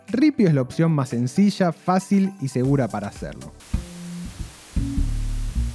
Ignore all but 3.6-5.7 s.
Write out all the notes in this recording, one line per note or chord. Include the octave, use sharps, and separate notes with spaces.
F3
F#2
D#4
A#1 C#4
D1 D3
A#1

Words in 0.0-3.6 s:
Ripio es la opción más sencilla, fácil y segura para hacerlo.